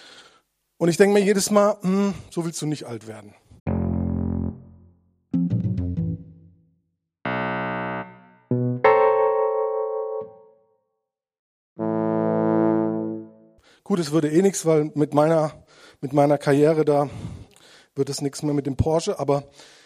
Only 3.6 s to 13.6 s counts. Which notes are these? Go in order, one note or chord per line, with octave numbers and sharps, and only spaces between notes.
F1
F3 C4
A1 G2 A#2 F3
G#2 B2 F#3
F2
A1 F#2 E3
B1
B2
A4 C5 C#5 G5 A#5 C#6
A2 E3